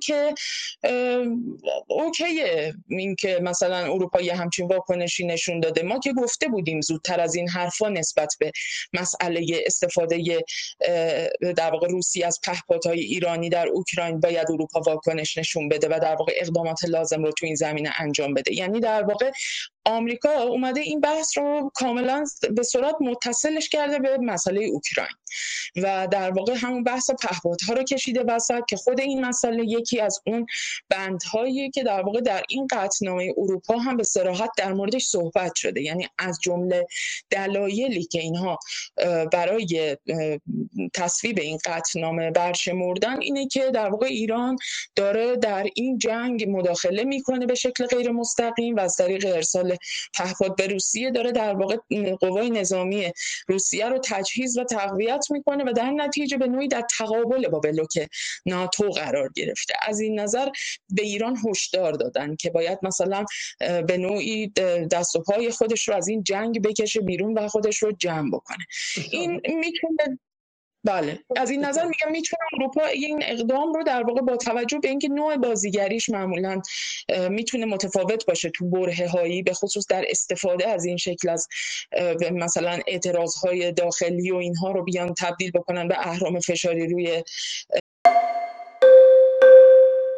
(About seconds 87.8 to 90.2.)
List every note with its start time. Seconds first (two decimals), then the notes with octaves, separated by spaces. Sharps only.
88.05 F5
88.82 C5
89.42 C5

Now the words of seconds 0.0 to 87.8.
که اوکیه. اینکه مثلا اروپا یه همچین واکنشی نشون داده. ما که گفته بودیم زودتر از این حرفا نسبت به مسئله استفاده در واقع روسی از پهپادهای ایرانی در اوکراین باید اروپا واکنش نشون بده و در واقع اقدامات لازم رو تو این زمینه انجام بده. یعنی در واقع آمریکا اومده این بحث رو کاملا به صورت متصلش کرده به مسئله اوکراین و در واقع همون بحث پهپادها رو کشیده وسط که خود این مسئله یکی از اون بندهایی که در واقع در این قطعنامه اروپا هم به صراحت در موردش صحبت شده. یعنی از جمله دلایلی که اینها برای تصویب این قطعنامه برشمردن اینه که در واقع ایران داره در این جنگ مداخله می‌کنه به شکل غیر مستقیم و از طریق ارسال پهپاد به روسیه داره در واقع قوای نظامی روسیه رو تجهیز و تقویت می‌کنه و در نتیجه به نوعی در تقابل با بلوک ناتو قرار گرفته. از این نظر به ایران هشدار دادن که باید مثلا به نوعی دست و پای خودش رو از این جنگ بکشه بیرون و خودش رو جمع بکنه. این می‌تونه بله. از این نظر میگم می‌تونه اروپا این اقدام رو در واقع با توجه به اینکه نوع بازیگریش معمولا می‌تونه متفاوت باشه تو بره هایی به خصوص در استفاده از این شکل از مثلا اعتراض های داخلی و اینها رو بیان تبدیل بکنن به اهرام فشاری روی